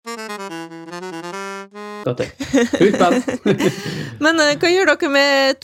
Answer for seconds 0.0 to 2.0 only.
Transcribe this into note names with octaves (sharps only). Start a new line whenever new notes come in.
A#3
A3
G#3
G3
E3
E3
E3
F3
F#3
E3
F3
G3
G#3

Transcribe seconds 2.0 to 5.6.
Fullt band. Men eh, hva gjør dere med